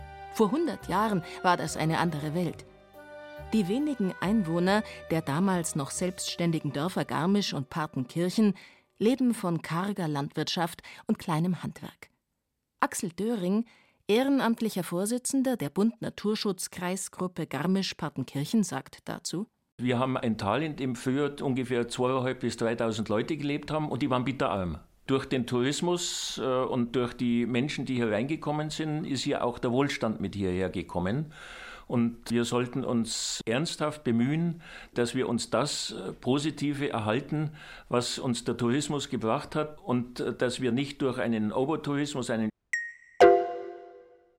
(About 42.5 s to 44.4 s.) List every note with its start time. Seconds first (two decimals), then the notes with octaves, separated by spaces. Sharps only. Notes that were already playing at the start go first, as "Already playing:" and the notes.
42.73 A#6
43.20 F4 G4 B4 F5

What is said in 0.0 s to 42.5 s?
Vor 100 Jahren war das eine andere Welt. Die wenigen Einwohner der damals noch selbstständigen Dörfer Garmisch und Partenkirchen leben von karger Landwirtschaft und kleinem Handwerk. Axel Döring, ehrenamtlicher Vorsitzender der Bund Naturschutz-Kreisgruppe Garmisch-Partenkirchen, sagt dazu: Wir haben ein Tal, in dem früher ungefähr 2.500 bis 3.000 Leute gelebt haben und die waren bitterarm. Durch den Tourismus äh, und durch die Menschen, die hier reingekommen sind, ist hier auch der Wohlstand mit hierher gekommen. Und wir sollten uns ernsthaft bemühen, dass wir uns das äh, Positive erhalten, was uns der Tourismus gebracht hat und äh, dass wir nicht durch einen Overtourismus, einen